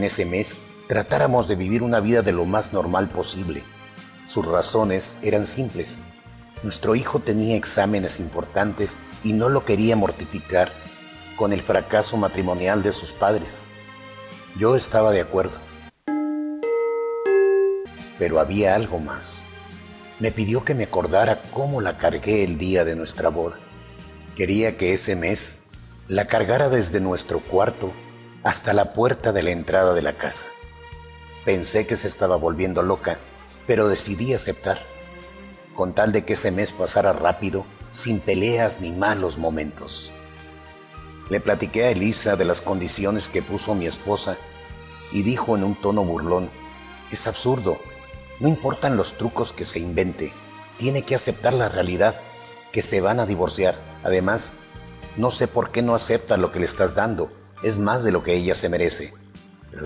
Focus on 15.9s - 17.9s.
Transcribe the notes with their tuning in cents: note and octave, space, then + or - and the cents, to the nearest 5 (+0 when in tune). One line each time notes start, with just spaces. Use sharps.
D4 +40
A#4 -10
G4 -10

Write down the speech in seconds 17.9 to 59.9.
pero había algo más me pidió que me acordara cómo la cargué el día de nuestra boda. Quería que ese mes la cargara desde nuestro cuarto hasta la puerta de la entrada de la casa. Pensé que se estaba volviendo loca, pero decidí aceptar, con tal de que ese mes pasara rápido, sin peleas ni malos momentos. Le platiqué a Elisa de las condiciones que puso mi esposa y dijo en un tono burlón, es absurdo, no importan los trucos que se invente, tiene que aceptar la realidad, que se van a divorciar. Además, no sé por qué no acepta lo que le estás dando, es más de lo que ella se merece. Pero